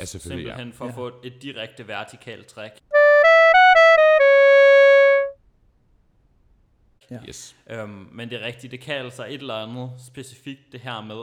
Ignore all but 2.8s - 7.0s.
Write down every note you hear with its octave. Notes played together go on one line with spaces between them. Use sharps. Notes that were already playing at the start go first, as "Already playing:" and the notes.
D5
E5
F#5
E5
D#5
C#5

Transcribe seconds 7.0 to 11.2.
Ja. Yes. Øhm, men det er rigtigt, det kan altså et eller andet specifikt det her med,